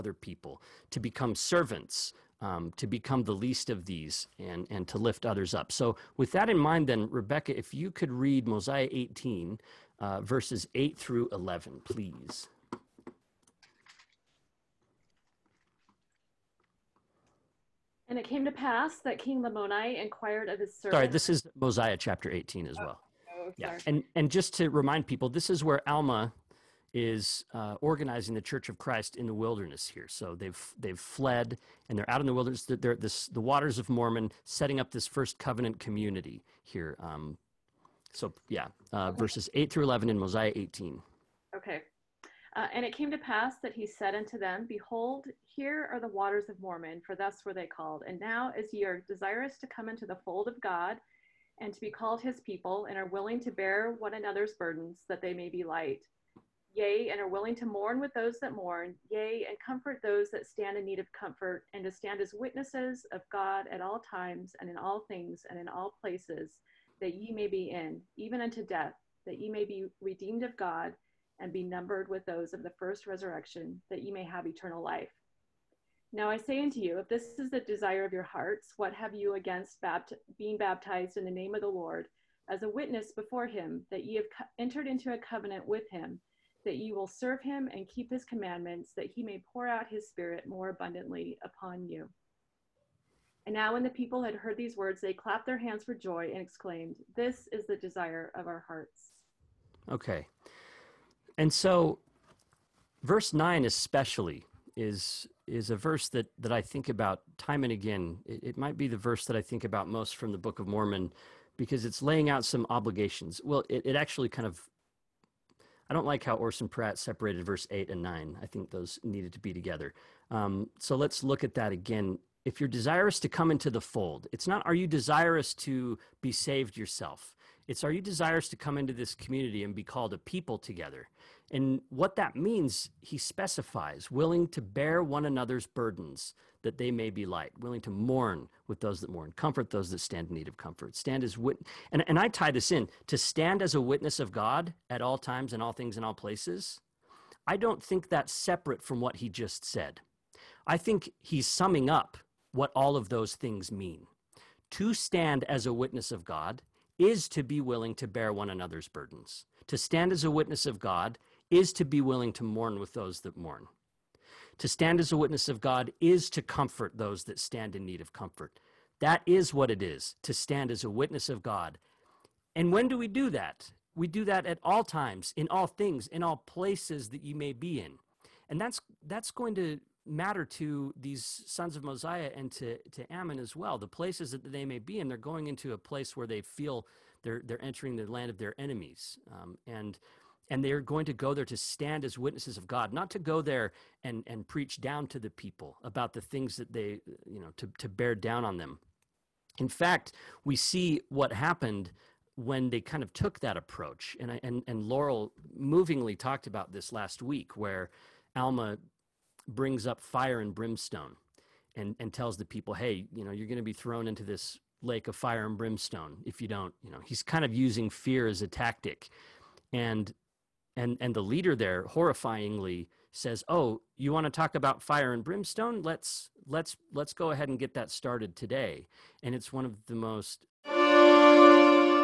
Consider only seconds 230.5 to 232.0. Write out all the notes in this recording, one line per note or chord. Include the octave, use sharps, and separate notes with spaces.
D4 F4 C#5 D5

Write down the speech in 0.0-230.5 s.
other people, to become servants, um, to become the least of these, and, and to lift others up. So, with that in mind, then, Rebecca, if you could read Mosiah 18, uh, verses 8 through 11, please. And it came to pass that King Lamoni inquired of his servant. Sorry, this is Mosiah chapter 18 as well. Oh, yeah. And, and just to remind people, this is where Alma is uh, organizing the Church of Christ in the wilderness here. So they've they've fled and they're out in the wilderness. They're this, the waters of Mormon, setting up this first covenant community here. Um, so yeah, uh, verses eight through eleven in Mosiah eighteen. Okay. Uh, and it came to pass that he said unto them, Behold, here are the waters of Mormon, for thus were they called. And now, as ye are desirous to come into the fold of God, and to be called his people, and are willing to bear one another's burdens, that they may be light. Yea, and are willing to mourn with those that mourn, yea, and comfort those that stand in need of comfort, and to stand as witnesses of God at all times, and in all things, and in all places, that ye may be in, even unto death, that ye may be redeemed of God and be numbered with those of the first resurrection, that ye may have eternal life. Now I say unto you, if this is the desire of your hearts, what have you against bapt- being baptized in the name of the Lord, as a witness before him, that ye have co- entered into a covenant with him, that you will serve him and keep his commandments, that he may pour out his spirit more abundantly upon you. And now, when the people had heard these words, they clapped their hands for joy and exclaimed, This is the desire of our hearts. Okay. And so, verse 9 especially is is a verse that that I think about time and again. It, it, might be the verse that I think about most from the Book of Mormon because it's laying out some obligations. Well, it, it actually kind of I don't like how Orson Pratt separated verse 8 and 9. I think those needed to be together. Um, so let's look at that again. If you're desirous to come into the fold, it's not are you desirous to be saved yourself? It's are you desirous to come into this community and be called a people together? And what that means, he specifies willing to bear one another's burdens that they may be light, willing to mourn with those that mourn, comfort those that stand in need of comfort. Stand as wit- and, and I tie this in to stand as a witness of God at all times and all things in all places. I don't think that's separate from what he just said. I think he's summing up what all of those things mean. To stand as a witness of God is to be willing to bear one another's burdens. To stand as a witness of God is to be willing to mourn with those that mourn. To stand as a witness of God is to comfort those that stand in need of comfort. That is what it is to stand as a witness of God. And when do we do that? We do that at all times, in all things, in all places that you may be in. And that's that's going to matter to these sons of Mosiah and to, to Ammon as well. The places that they may be in, they're going into a place where they feel they're, they're entering the land of their enemies. Um, and, and they're going to go there to stand as witnesses of God, not to go there and, and preach down to the people about the things that they, you know, to, to bear down on them. In fact, we see what happened when they kind of took that approach. And, I, and, and Laurel movingly talked about this last week, where Alma brings up fire and brimstone and, and tells the people, hey, you know, you're going to be thrown into this lake of fire and brimstone if you don't, you know, he's kind of using fear as a tactic. And and and the leader there horrifyingly says, "Oh, you want to talk about fire and brimstone? Let's let's let's go ahead and get that started today." And it's one of the most